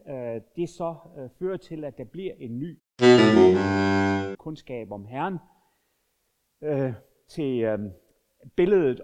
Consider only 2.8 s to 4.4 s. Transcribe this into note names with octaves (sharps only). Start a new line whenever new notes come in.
B2
A2
F#2
G2